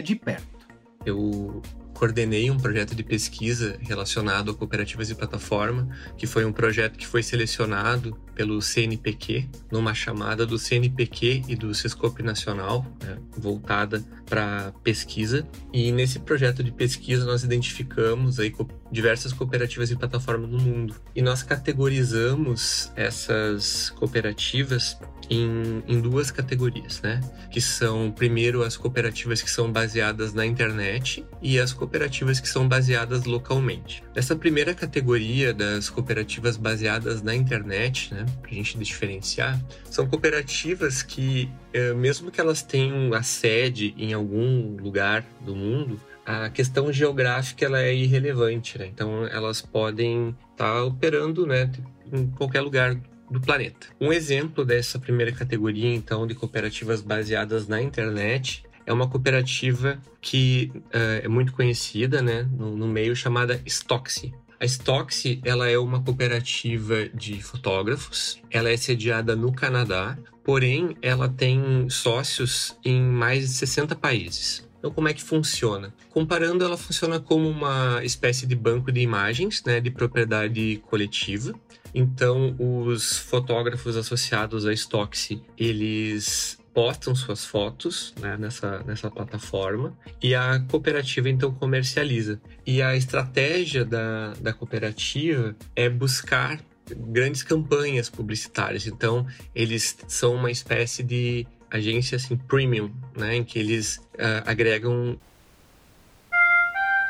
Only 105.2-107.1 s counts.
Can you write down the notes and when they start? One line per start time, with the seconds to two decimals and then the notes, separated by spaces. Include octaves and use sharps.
106.33 F5
106.75 G5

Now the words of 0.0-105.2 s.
de perto. Eu coordenei um projeto de pesquisa relacionado a cooperativas de plataforma, que foi um projeto que foi selecionado pelo CNPq, numa chamada do CNPq e do Sescope Nacional, né, voltada para pesquisa. E nesse projeto de pesquisa nós identificamos aí diversas cooperativas de plataforma no mundo. E nós categorizamos essas cooperativas em, em, duas categorias, né? Que são, primeiro, as cooperativas que são baseadas na internet e as cooperativas que são baseadas localmente. Nessa primeira categoria das cooperativas baseadas na internet, né? Para a gente diferenciar, são cooperativas que, eh, mesmo que elas tenham a sede em algum lugar do mundo, a questão geográfica ela é irrelevante, né? Então elas podem estar tá operando, né, em qualquer lugar do planeta. Um exemplo dessa primeira categoria, então, de cooperativas baseadas na internet é uma cooperativa que uh, é muito conhecida né, no, no meio chamada Stoxy. A Stoxy ela é uma cooperativa de fotógrafos. Ela é sediada no Canadá, porém ela tem sócios em mais de 60 países. Então, como é que funciona? Comparando, ela funciona como uma espécie de banco de imagens, né, de propriedade coletiva. Então, os fotógrafos associados à Stoxy, eles postam suas fotos né, nessa, nessa plataforma e a cooperativa então comercializa. E a estratégia da, da cooperativa é buscar grandes campanhas publicitárias. Então, eles são uma espécie de agência assim premium, né, em que eles uh, agregam